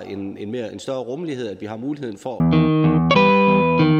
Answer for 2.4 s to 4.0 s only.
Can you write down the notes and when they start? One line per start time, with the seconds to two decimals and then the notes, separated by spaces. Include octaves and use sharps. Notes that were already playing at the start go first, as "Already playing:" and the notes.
Already playing: E2
2.53 D#3
2.84 E2
3.11 C#5
3.15 G3 B4
3.47 E2
3.79 D#3